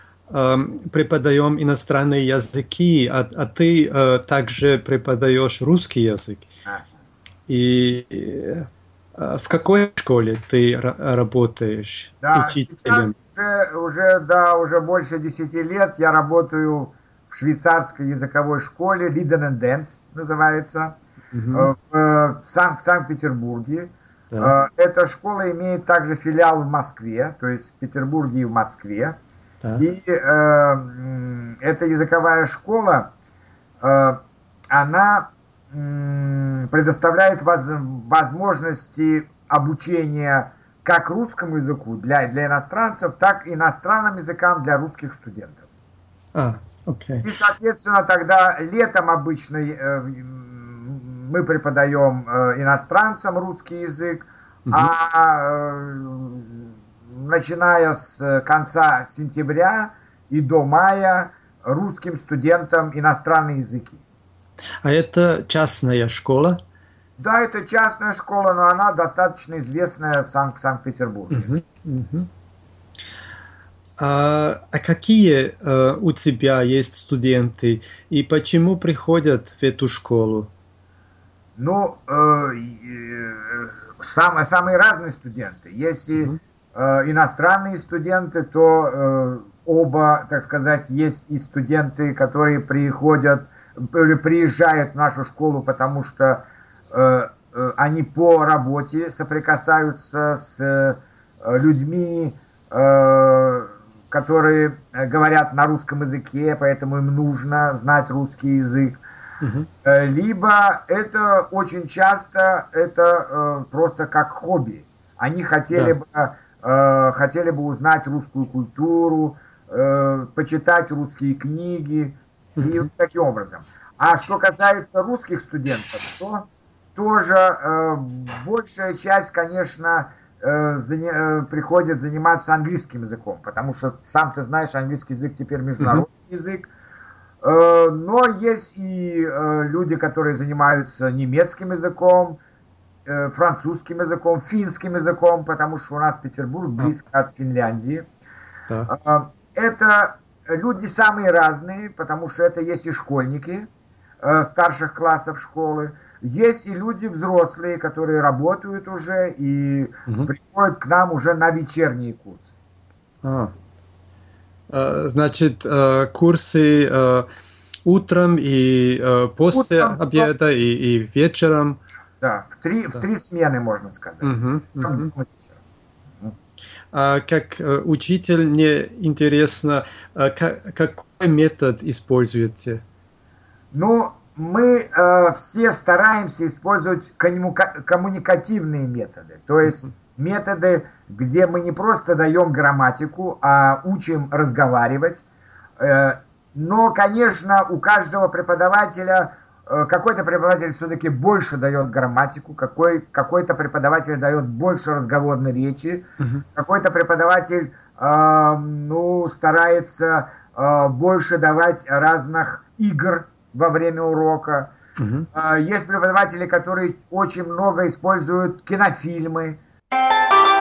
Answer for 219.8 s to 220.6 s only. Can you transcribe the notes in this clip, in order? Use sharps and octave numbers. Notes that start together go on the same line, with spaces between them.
C4 G5
A5
E4 G4 D6
D6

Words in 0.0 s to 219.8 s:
э, преподаем иностранные языки, а, а ты э, также преподаешь русский язык. И э, в какой школе ты работаешь да, учителем? Уже, уже, да, уже больше десяти лет я работаю в швейцарской языковой школе Liden and Dance называется, угу. в, Сан- в Санкт-Петербурге. Да. Эта школа имеет также филиал в Москве, то есть в Петербурге и в Москве. Да. И э, эта языковая школа, э, она э, предоставляет воз, возможности обучения как русскому языку для, для иностранцев, так и иностранным языкам для русских студентов. А, окей. И, соответственно, тогда летом обычно э, мы преподаем э, иностранцам русский язык, угу. а э, начиная с конца сентября и до мая русским студентам иностранные языки. А это частная школа? Да, это частная школа, но она достаточно известная в Сан- Санкт-Петербурге. Угу, угу. А, а какие э, у тебя есть студенты и почему приходят в эту школу? Ну, э, э, самые, самые разные студенты. Если угу. Э, иностранные студенты, то э, оба, так сказать, есть и студенты, которые приходят или приезжают в нашу школу, потому что э, они по работе соприкасаются с людьми, которые говорят на русском языке, поэтому им нужно знать русский язык. Угу. Либо это очень часто это просто как хобби. Они хотели да. бы э, хотели бы узнать русскую культуру, э, почитать русские книги и таким образом. А что касается русских студентов, то тоже э, большая часть, конечно, э, заня, э, приходит заниматься английским языком, потому что сам ты знаешь, английский язык теперь международный угу. язык. Э, но есть и э, люди, которые занимаются немецким языком, э, французским языком, финским языком, потому что у нас Петербург близко от Финляндии. Да. Это люди самые разные, потому что это есть и школьники старших классов школы, есть и люди взрослые, которые работают уже и угу. приходят к нам уже на вечерние курсы. А. Э, значит, э, курсы э, утром и после утром, обеда и, и вечером. Да, в три, да. в три смены, можно сказать. Угу, угу. А как учитель, мне интересно, как, какой метод используете? Ну, мы э, все стараемся использовать коммуника коммуникативные методы. То есть методы, где мы не просто даем грамматику, а учим разговаривать. Э, но, конечно, у каждого преподавателя э, какой-то преподаватель все-таки больше дает грамматику, какой, какой-то преподаватель дает больше разговорной речи, угу. какой-то преподаватель э, ну, старается э, больше давать разных игр во время урока. Угу. Э, есть преподаватели, которые очень много используют кинофильмы,